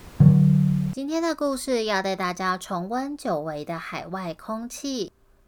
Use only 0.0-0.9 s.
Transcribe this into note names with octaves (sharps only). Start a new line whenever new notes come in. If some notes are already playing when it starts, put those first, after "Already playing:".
D3 F#3